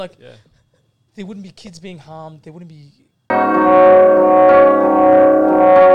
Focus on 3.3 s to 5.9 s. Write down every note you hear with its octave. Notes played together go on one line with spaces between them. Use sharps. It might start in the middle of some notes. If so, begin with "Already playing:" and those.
Already playing: G#2 B3 C#4 D#4 F#4
F#3
G#2
F#3
G#2 C#4
D#3 F#3
G#2
D#3 F#3
C#4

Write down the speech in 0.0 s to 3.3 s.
Like, Yeah. there wouldn't be kids being harmed. There wouldn't be